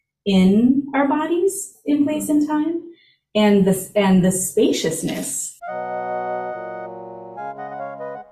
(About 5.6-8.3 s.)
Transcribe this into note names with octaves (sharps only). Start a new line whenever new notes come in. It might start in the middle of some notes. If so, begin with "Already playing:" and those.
F5
B2 F#3 D#5 F#5
A#2 F#3
C#3 G#3 F5 G#5
D#5 F#5
F#5
C#5 F5
B4 D#5
F#5